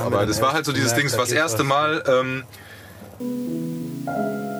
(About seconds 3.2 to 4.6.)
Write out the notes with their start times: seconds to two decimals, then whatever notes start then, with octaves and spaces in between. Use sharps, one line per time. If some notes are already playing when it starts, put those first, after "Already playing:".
Already playing: C#3 G#3 B3
3.47 E3
3.81 C#3
4.07 F5
4.15 G#3 E5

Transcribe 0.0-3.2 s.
Aber das war halt so dieses Ding, da das erste was. Mal, ähm,